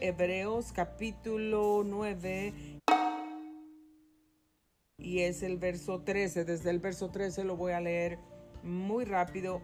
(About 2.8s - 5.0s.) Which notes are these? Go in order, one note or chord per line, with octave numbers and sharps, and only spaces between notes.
D#4 F#5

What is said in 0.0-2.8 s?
Hebreos, capítulo 9,